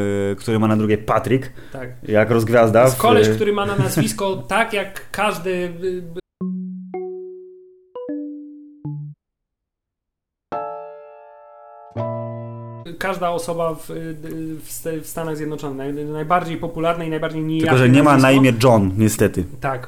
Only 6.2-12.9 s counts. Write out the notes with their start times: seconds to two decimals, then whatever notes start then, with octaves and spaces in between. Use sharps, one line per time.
6.41 F#3
6.94 F#4
7.95 B4
8.09 D4
8.85 D3
10.52 A4 D5 F5 G#5 A5 E6
11.95 A#2 D5 E5 B5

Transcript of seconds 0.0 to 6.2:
y, który ma na drugie Patrick, Tak. jak rozgwiazda. Jest koleś, w, który ma na nazwisko tak jak każdy, y,